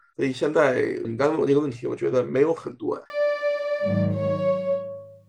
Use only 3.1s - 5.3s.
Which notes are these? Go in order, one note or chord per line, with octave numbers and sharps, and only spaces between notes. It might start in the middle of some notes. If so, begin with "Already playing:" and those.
Already playing: D5
G#2 D#3 F#3
C#5